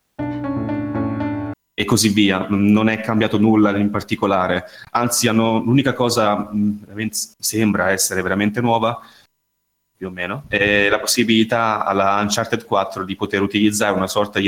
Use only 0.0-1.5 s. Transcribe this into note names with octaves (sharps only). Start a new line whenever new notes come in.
B1 D4
C#4
A2
D4
A2 C#4
D4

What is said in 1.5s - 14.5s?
e così via. Non è cambiato nulla in particolare anzi hanno l'unica cosa mh, sembra essere veramente nuova più o meno è la possibilità alla Uncharted 4 di poter utilizzare una sorta di